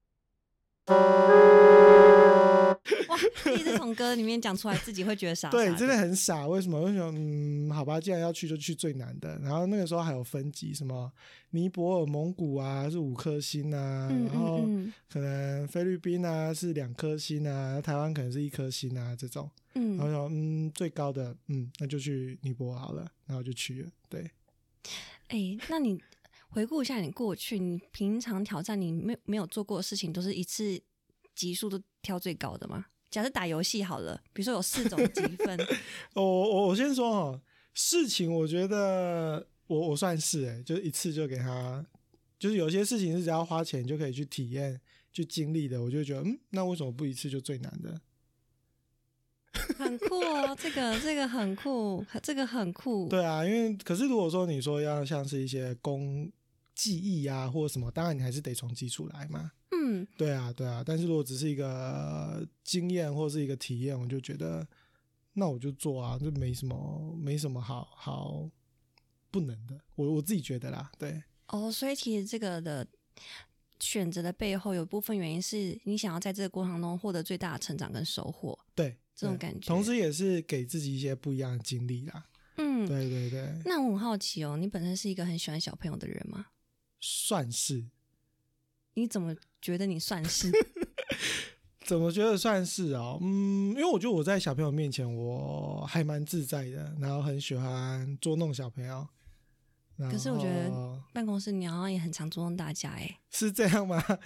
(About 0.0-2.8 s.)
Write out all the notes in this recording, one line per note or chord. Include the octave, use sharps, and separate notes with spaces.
F#3 G3
G#4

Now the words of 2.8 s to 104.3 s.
哇！第一次从歌里面讲出来，自己会觉得傻傻对，真的很傻。为什么？为什么？嗯，好吧，既然要去，就去最难的。然后那个时候还有分级，什么尼泊尔、蒙古啊是五颗星啊，嗯然后嗯可能菲律宾啊是两颗星啊，台湾可能是一颗星啊这种。嗯嗯，然后说，嗯，最高的，嗯，那就去尼泊尔好了，然后就去了。对，哎，那你回顾一下你过去，你平常挑战你没没有做过的事情，都是一次级数都挑最高的吗？假设打游戏好了，比如说有四种积分，我我我先说哦，事情我觉得我我算是哎、就一次就给他，就是有些事情是只要花钱就可以去体验、去经历的，我就觉得嗯，那为什么不一次就最难的？很酷哦，这个 这个很酷，这个很酷。对啊，因为可是如果说你说要像是一些工技艺啊或者什么，当然你还是得从基础来嘛。嗯，对啊，对啊。但是如果只是一个经验或是一个体验，我就觉得那我就做啊，就没什么没什么好好不能的。我我自己觉得啦，对。哦，所以其实这个的选择的背后，有部分原因是你想要在这个过程中获得最大的成长跟收获。对，这种感觉，同时也是给自己一些不一样的经历啦。嗯，对对对，那我很好奇哦，你本身是一个很喜欢小朋友的人吗？算是。你怎么觉得你算是？怎么觉得算是啊？嗯，因为我觉得我在小朋友面前我还蛮自在的，然后很喜欢捉弄小朋友。可是我觉得办公室你好像也很常捉弄大家哎，是这样吗？